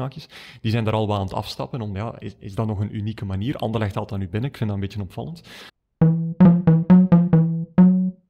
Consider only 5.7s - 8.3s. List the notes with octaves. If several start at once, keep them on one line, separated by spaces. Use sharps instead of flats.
E3
F#3
F3
E3
F#3
F3
E3
F#3